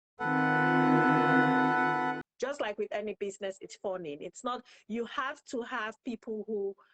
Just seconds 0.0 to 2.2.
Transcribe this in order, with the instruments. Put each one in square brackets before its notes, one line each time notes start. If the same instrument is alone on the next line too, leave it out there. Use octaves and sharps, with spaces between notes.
[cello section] D#3 C4 F4 [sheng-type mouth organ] A4 B4 F#5